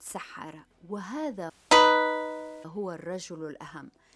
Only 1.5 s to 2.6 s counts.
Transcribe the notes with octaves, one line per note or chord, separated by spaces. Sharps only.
D#4 B4